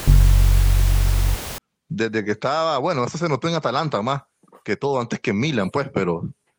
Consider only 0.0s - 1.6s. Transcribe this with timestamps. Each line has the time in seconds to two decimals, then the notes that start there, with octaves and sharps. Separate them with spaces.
0.08 F#1